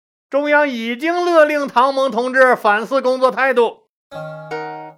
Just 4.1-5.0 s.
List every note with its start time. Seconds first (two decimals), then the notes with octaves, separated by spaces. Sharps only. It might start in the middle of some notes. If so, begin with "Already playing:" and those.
4.12 D#3 C#4
4.51 D#4 A#4 F#5